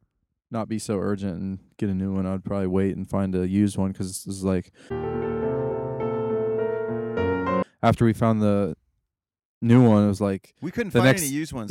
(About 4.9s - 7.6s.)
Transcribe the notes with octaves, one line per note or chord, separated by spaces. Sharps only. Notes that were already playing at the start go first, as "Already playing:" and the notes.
Already playing: D#2 A#2 G4
A4
A#2
A4
C3 A4
C3
A#2 A4
A3
A3 A#4
A#2
F#2 A#4
F#3 C5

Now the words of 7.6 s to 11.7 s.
after we found the new one, it was like we couldn't The find next- any used ones.